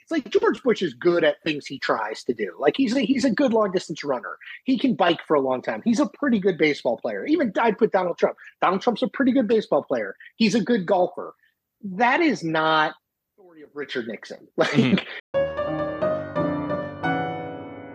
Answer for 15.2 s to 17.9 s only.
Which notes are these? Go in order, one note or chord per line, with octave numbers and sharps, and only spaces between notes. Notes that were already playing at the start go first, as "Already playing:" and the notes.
D#2 C#5
D5
D#3
D5
G1 D#5
F2 D3 D5
G1 D5
C#3 E3 F#5